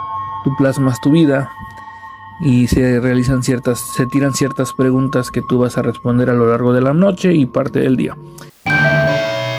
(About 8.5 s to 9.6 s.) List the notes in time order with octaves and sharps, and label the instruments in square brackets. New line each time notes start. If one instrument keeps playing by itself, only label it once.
[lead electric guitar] D#2 D3 [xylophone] G5 G6
[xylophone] E5
[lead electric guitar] C#5 B5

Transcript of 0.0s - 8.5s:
tú plasmas tu vida y se realizan ciertas, se tiran ciertas preguntas que tú vas a responder a lo largo de la noche y parte del día.